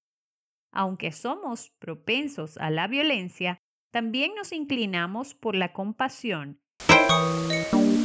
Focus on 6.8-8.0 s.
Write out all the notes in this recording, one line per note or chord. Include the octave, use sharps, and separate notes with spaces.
D#4 E4 A#4 C5 C#5 G5 G6
E3 C#6 D#6 C#7
D#5 C#7
G3 A#3 D4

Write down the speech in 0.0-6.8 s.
Aunque somos propensos a la violencia, también nos inclinamos por la compasión,